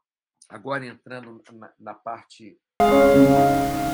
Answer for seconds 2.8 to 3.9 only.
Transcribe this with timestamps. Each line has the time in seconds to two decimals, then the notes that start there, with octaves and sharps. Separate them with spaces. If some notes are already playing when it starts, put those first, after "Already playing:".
Already playing: G#3 F5
2.91 C#4
3.14 C#3
3.36 D#4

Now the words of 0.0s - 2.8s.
agora entrando na, na parte